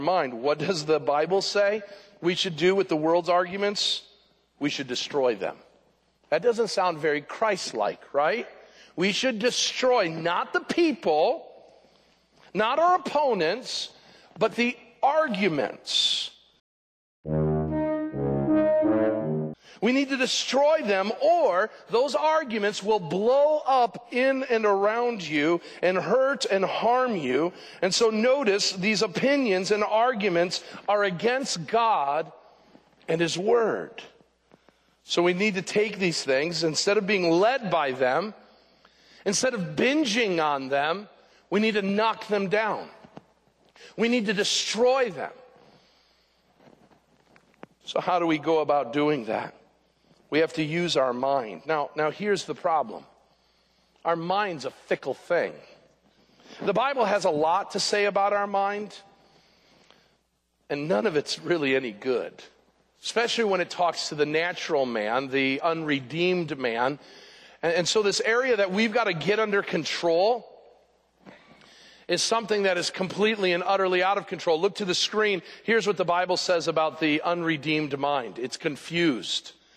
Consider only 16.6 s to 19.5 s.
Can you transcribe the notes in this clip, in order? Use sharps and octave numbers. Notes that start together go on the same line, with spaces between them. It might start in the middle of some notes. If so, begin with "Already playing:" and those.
D#2
D#4
C#2
D#4
A2
D#2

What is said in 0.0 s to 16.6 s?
mind. What does the Bible say we should do with the world's arguments? We should destroy them. That doesn't sound very Christ-like, right? We should destroy not the people, not our opponents, but the arguments